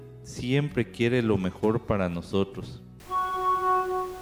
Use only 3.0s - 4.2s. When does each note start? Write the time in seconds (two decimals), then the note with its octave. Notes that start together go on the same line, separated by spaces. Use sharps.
3.07 F#4 C#6
3.31 F#4
3.57 F#4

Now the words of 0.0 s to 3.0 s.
siempre quiere lo mejor para nosotros.